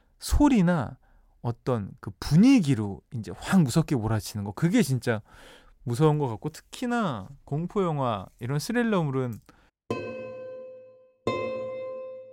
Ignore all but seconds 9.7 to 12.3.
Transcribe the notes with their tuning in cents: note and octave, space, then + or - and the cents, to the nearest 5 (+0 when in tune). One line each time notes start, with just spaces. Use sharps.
C5 -25
C5 -10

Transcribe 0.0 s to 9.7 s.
소리나 어떤 그 분위기로 이제 확 무섭게 몰아치는 거, 그게 진짜 무서운 것 같고, 특히나 공포 영화, 이런 스릴러물은